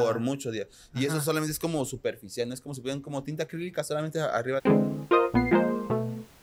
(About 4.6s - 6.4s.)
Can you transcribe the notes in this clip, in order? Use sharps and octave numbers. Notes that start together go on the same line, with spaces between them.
D3 E3 G#3 C4
F4 A#4 C5 D#5
A#1 B3 C7
F3 G#3 A#3 C5
B2 A3